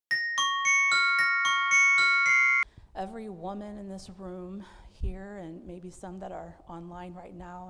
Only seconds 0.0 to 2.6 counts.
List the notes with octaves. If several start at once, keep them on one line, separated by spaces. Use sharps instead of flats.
A#6
C#6
C#7
F6
A#6
C#6
C#7
F6
C7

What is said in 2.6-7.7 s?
every woman in this room here, and maybe some that are online right now,